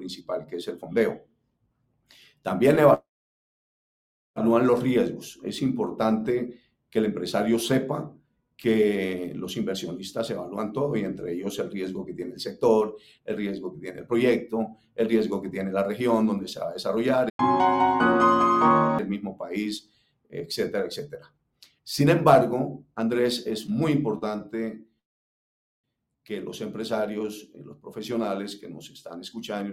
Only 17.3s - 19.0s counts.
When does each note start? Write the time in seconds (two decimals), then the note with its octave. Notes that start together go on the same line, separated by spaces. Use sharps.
17.39 C3 F#3 C#4 G#5 C6
17.60 F#5 A#5
17.80 F#5 A#5
18.00 F3 A#3 C#4 D#6 F#6
18.20 C6 D#6
18.40 C6 D#6
18.61 D#3 A#3 C#4 A#5 C#6